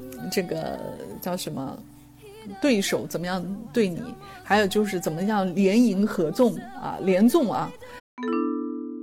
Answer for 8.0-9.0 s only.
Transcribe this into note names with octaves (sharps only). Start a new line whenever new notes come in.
B3 D4 E4 A4